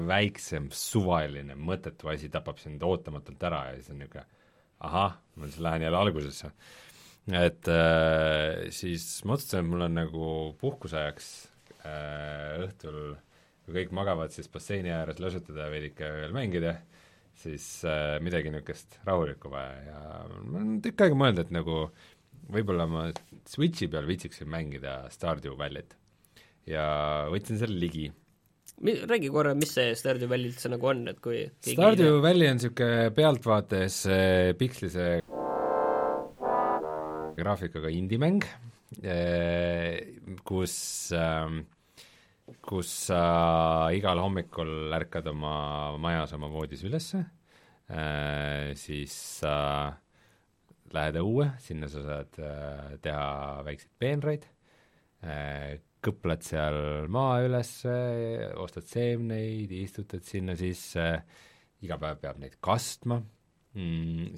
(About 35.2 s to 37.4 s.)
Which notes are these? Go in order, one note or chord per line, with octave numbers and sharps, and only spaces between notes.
C2 A2 D3 A#3 A4 C5
A2 C3 E3 G3 B3
D#2